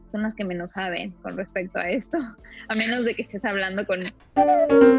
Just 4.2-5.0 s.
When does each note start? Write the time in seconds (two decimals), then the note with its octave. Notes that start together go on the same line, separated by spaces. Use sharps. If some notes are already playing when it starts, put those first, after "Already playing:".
4.36 D4 G5
4.47 F#5
4.54 F5
4.59 E5
4.70 C#4 A#4
4.81 C4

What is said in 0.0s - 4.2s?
son las que menos saben con respecto a esto, a menos de que estés hablando con,